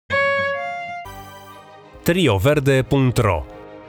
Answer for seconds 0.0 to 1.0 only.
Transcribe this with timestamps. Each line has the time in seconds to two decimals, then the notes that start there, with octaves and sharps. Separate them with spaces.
0.10 C#5
0.55 F5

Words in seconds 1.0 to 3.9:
trioverde.ro